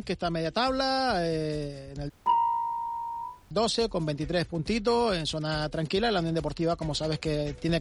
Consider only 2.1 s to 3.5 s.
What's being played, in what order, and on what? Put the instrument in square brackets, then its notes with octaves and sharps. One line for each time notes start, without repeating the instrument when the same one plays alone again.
[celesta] A#5 B5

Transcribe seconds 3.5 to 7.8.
12, con 23 puntitos, en zona tranquila. La Unión Deportiva, como sabes, que tiene